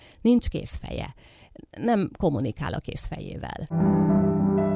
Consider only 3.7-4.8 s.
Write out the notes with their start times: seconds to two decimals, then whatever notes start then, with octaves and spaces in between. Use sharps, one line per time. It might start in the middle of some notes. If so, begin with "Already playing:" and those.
Already playing: G2 E3 G3
3.80 G2
4.09 G2 E5
4.39 G3
4.58 E5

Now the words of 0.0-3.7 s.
nincs kézfeje, nem kommunikál a kézfejével.